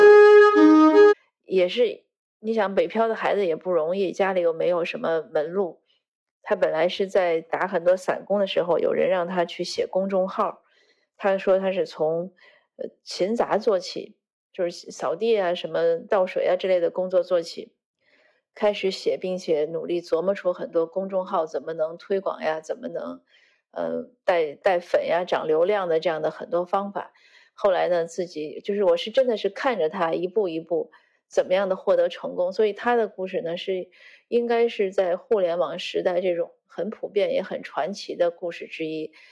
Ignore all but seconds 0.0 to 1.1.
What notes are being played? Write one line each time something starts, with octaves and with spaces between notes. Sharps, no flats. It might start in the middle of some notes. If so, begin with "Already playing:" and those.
Already playing: G#4
D#4
G#4